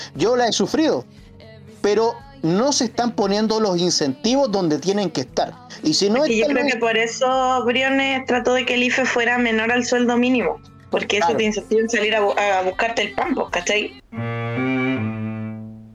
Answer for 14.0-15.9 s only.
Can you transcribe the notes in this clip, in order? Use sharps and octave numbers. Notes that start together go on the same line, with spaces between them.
A#2
C3
A2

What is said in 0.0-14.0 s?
Yo la he sufrido. Pero no se están poniendo los incentivos donde tienen que estar. Y si no yo creo que por eso Briones trató de que el IFE fuera menor al sueldo mínimo, porque eso te incentiva en salir a, buscarte el pan, pues, ¿cachai?